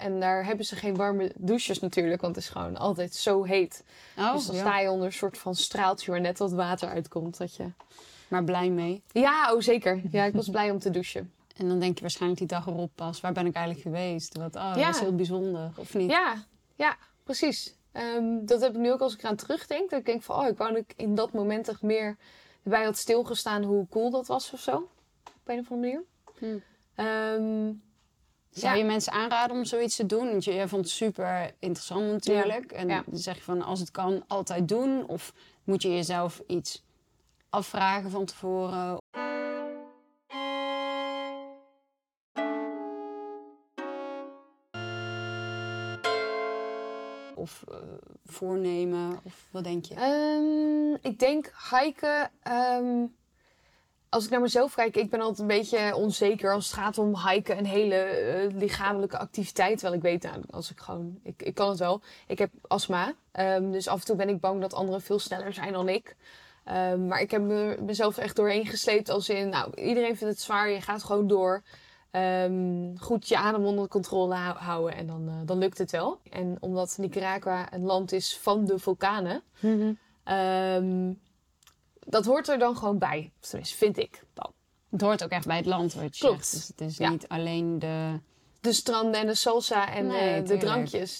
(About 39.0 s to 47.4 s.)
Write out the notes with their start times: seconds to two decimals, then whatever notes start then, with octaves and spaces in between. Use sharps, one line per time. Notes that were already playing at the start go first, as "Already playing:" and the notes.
39.15 B3 D4
40.30 C#4 C6
42.36 A3 C#4 D4 E5
42.73 G#4
43.78 C#4 D#4 F#4
44.74 A2 F4 F6
46.04 A3 C#4 C5 F5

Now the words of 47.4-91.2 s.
Of eh, voornemen? Of wat denk je? Ehm, ik denk hiken. ehm, als ik naar mezelf kijk, ik ben altijd een beetje onzeker als het gaat om hiken. Een hele eh, lichamelijke activiteit. Terwijl ik weet, nou, als ik gewoon, ik, ik kan het wel. Ik heb astma. ehm, dus af en toe ben ik bang dat anderen veel sneller zijn dan ik. Ehm, maar ik heb me, mezelf echt doorheen gesleept als in, nou, iedereen vindt het zwaar. Je gaat gewoon door. Ehm, goed je adem onder controle hou- houden en dan, eh, dan lukt het wel. En omdat Nicaragua een land is van de vulkanen, Ehm, dat hoort er dan gewoon bij. Tenminste, vind ik dan. Het hoort ook echt bij het land wat je Klopt. zegt. Dus het is Ja. niet alleen de... De stranden en de salsa en Nee, eh, de drankjes.